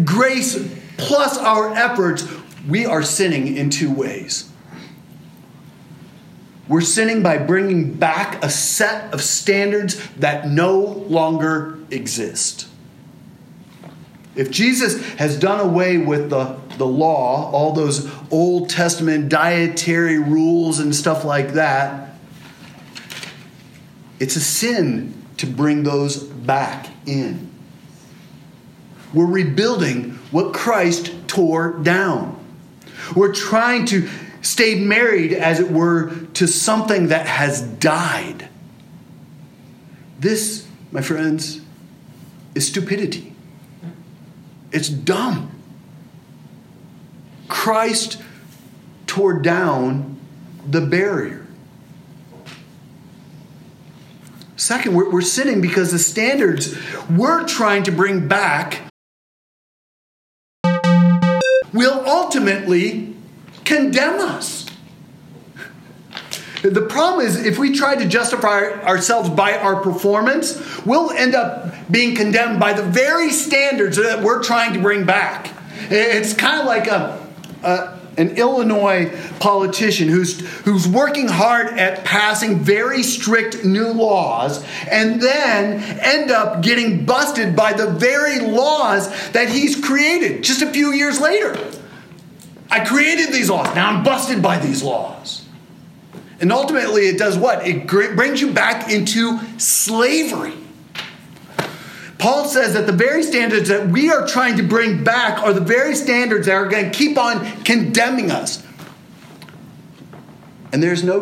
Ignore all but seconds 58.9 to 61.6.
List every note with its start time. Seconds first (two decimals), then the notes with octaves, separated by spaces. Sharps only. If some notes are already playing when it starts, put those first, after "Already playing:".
60.64 F3
60.84 F3
61.22 F3
61.41 C5